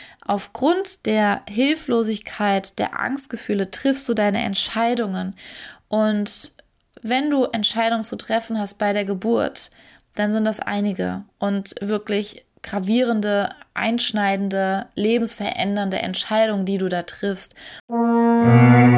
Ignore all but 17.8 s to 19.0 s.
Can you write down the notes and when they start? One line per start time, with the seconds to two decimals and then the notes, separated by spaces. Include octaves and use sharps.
17.91 A#3
18.44 B2